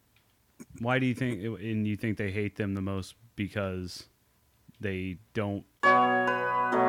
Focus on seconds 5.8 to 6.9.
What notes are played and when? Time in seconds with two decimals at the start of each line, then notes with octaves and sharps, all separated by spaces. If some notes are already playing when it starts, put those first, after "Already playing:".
5.83 B2 F#3 B3 C#5
6.27 B4
6.72 B2 F#3 A3